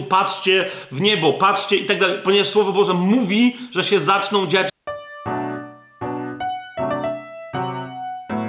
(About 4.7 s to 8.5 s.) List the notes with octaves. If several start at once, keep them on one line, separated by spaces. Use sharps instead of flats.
D5
B2 F#3 A3 D4
B2 F#3 B3 D4
F#5
C3 F#3 A3 D4 E5
D5
E5
C3 F#3 C4 F#5
A2 F#3 B3